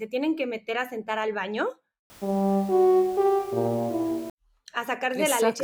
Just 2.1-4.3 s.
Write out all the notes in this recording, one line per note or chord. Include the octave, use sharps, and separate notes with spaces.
G3
F#4
G4
A#2
E4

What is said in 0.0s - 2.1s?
Se tienen que meter a sentar al baño,